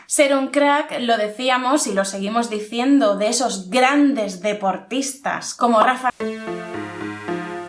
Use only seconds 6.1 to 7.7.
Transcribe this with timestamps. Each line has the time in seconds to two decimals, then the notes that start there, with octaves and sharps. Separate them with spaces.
6.20 A3
6.47 F3
6.74 G#2
7.01 G#2
7.28 F3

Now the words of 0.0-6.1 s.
Ser un crack lo decíamos y lo seguimos diciendo de esos grandes deportistas como Rafa